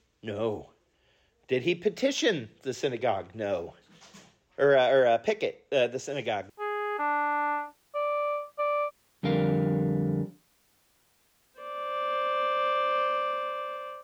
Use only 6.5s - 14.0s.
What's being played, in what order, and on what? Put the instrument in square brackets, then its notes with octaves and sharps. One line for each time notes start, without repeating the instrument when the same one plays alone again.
[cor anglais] G#4
D4
D5
D5
[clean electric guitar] F2 D3 G3 A#4 F5
[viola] C5 D5